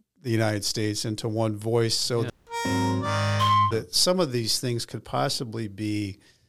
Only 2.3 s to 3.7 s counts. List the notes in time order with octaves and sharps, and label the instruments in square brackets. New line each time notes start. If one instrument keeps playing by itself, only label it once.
[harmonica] A#4
[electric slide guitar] G#2 F#3 C4
[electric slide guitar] G#2 [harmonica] D#3 D5
[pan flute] C6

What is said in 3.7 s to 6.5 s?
that some of these things could possibly be